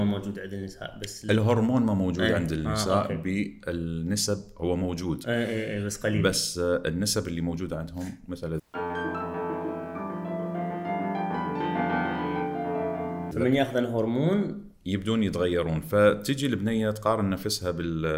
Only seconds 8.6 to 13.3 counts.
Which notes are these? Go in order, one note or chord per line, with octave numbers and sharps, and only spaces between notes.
F2 F6
F2
G6
E3
E6
F2
F2
E3
E3
E3
G2 D6
F3
F3 E5
F3
F3 F5
F3
G2 F5
G2
F3 G5
E2 B5
D3
A5
F3
E2 F5
E2
G5
F3
D3 B5
D3 G5
F3 F5
F2
E5
F2
F2 F5
F3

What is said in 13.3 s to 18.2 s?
فمن ياخذ الهرمون يبدون يتغيرون فتجي البنية تقارن نفسها بال